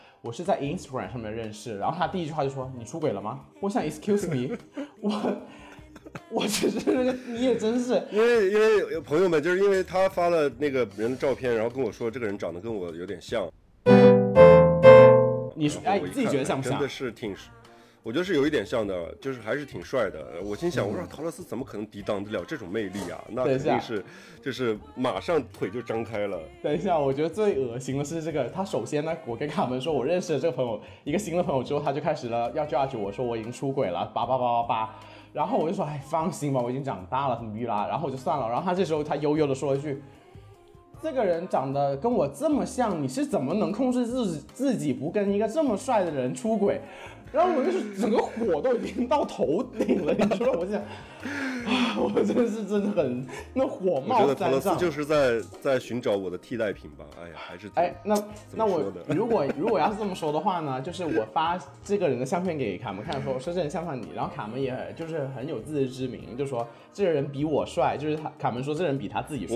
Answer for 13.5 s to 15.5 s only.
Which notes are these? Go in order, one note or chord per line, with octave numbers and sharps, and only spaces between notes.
B2 G3 B3 B4
E2 D3 A3 C5
B2 A3 C5